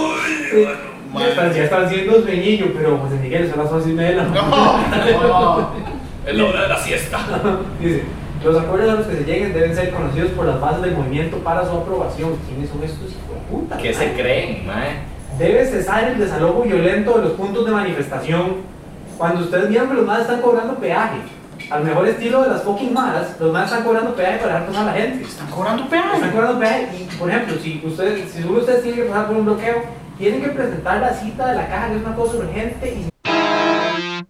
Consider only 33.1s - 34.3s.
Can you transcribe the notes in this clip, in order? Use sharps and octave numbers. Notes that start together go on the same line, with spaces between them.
G#2 D#3 F3 E4